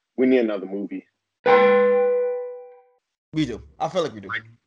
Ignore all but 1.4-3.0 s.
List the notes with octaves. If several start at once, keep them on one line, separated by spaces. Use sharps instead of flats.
B4 G5 B5 C6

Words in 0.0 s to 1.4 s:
we need another movie.